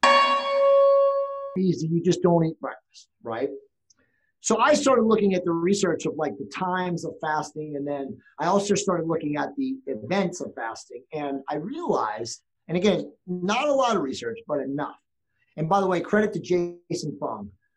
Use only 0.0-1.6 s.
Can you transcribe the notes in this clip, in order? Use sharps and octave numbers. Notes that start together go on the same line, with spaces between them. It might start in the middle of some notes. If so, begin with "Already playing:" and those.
C#5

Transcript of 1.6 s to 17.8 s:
easy. You just don't eat breakfast, right? So I started looking at the research of like the times of fasting, and then I also started looking at the events of fasting. And I realized, and again, not a lot of research, but enough. And by the way, credit to Jason Fung,